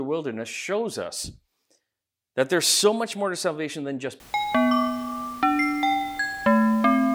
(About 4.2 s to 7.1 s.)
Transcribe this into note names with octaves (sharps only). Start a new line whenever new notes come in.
G#5
B3
D6
D4
C7
G5
G#6
A3
C4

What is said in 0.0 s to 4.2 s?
wilderness shows us that there's so much more to salvation than just